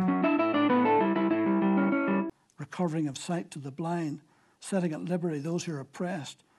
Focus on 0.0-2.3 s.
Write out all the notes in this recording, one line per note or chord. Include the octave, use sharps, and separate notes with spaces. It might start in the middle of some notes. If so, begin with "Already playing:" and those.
Already playing: F#3
C#4
D4 E4 E5
A2 E4 E5
A2 D4 D5
A2 B3 B4
A3 D4 A4
G3 E4
G3 E4
A2 E4
G3
G3
C#4
C#4
G3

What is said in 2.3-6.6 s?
recovering of sight to the blind, setting at liberty those who are oppressed,